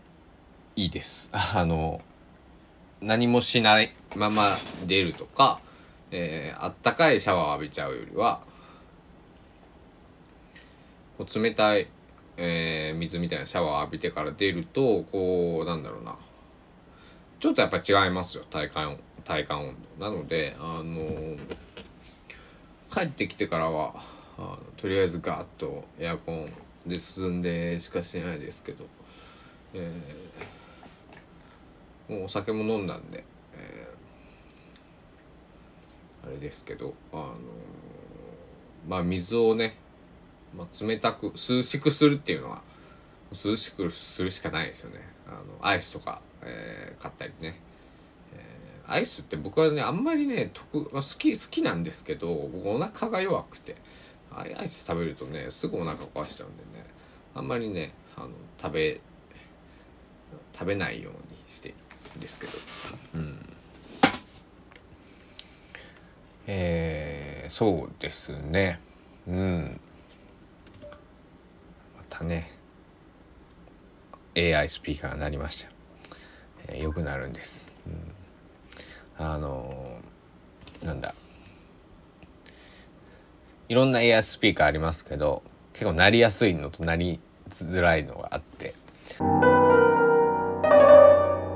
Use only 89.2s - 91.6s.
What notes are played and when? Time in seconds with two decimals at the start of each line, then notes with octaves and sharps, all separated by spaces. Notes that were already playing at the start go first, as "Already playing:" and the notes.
Already playing: F#2 D#3 G3 B3
89.42 B4
89.70 A#4
89.96 A#4
90.64 D#5
90.71 D5
90.80 C#5
90.89 D5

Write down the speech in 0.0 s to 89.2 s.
いいです。あの何もしないまま出るとか、えー、あったかいシャワー浴びちゃうよりはこう冷たい、えー、水みたいなシャワー浴びてから出るとこうなんだろうなちょっとやっぱ違いますよ体感体感温度なのであの帰ってきてからはあのとりあえずガーッとエアコンで進んでしかしてないですけど、えー、もうお酒も飲んだんで、えー、あれですけどあのまあ水をね、まあ、冷たく涼しくするっていうのは涼しくするしかないですよね。あのアイスとか、えー、買ったりね。アイスって僕はねあんまりね得、まあ、好き好きなんですけど僕お腹が弱くてアイス食べるとねすぐお腹壊しちゃうんでねあんまりねあの食べ食べないようにしてるんですけど。うん。えー、そうですね。うん。またね AI スピーカーが鳴りましたよ、えー、よくなるんです、うん。あのなんだ。いろんなエアスピーカーありますけど結構なりやすいのとなりづらいのがあって、